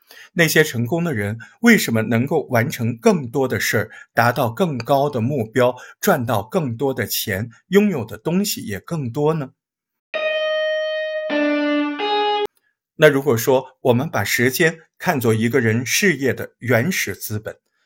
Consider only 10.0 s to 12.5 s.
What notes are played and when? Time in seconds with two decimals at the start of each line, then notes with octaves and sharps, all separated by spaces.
10.15 D#5
11.31 D4
12.00 G#4